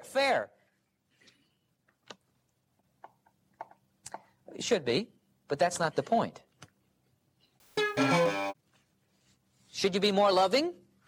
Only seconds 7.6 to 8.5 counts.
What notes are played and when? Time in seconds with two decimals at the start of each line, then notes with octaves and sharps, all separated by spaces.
7.77 G#4
7.97 B2
8.11 E3
8.25 G2